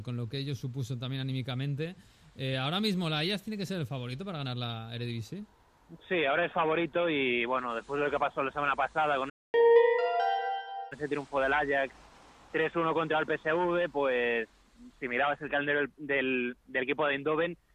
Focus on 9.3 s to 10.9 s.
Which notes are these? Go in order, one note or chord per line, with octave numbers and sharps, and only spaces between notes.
A#4
B4
F5
G5